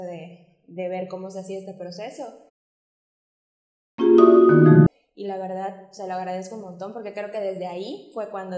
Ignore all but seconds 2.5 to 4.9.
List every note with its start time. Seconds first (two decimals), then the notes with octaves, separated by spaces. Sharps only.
3.98 A#3 C#4 F4 G4 G#4
4.18 E4 F#4 D5 E5 D#6
4.49 D#3 B3 D#4
4.65 B2 D3 D#3 F3 F#3 A3